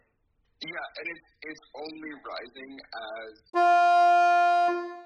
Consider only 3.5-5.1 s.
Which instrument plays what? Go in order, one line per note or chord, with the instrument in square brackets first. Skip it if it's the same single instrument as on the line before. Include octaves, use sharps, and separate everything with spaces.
[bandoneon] F4